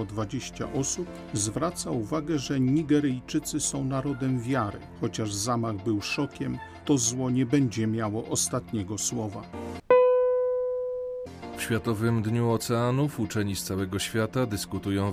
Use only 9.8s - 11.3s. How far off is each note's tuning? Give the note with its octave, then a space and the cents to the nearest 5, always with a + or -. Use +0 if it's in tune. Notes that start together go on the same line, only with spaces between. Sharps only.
B4 +25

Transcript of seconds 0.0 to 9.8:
20 osób, zwraca uwagę, że Nigeryjczycy są narodem wiary. Chociaż zamach był szokiem, to zło nie będzie miało ostatniego słowa.